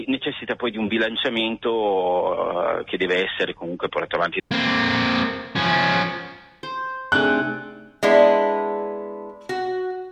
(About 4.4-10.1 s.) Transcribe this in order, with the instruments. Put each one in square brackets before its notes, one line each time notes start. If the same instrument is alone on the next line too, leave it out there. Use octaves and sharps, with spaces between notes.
[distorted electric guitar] A#3 C4
F3 C#4
[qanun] C5
[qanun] C3 D4 G#5 [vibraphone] A3 D#4 G#4 [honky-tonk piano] F#6
[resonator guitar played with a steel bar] G#3 B3 D4 E4
F#4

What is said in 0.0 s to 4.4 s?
necessita poi di un bilanciamento uh, che deve essere comunque portato avanti